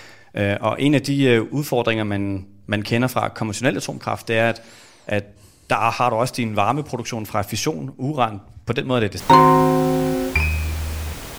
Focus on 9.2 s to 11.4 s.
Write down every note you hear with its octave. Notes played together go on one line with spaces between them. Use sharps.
D#3 C4 F#4 A#5 C6
D#2 D7 D#7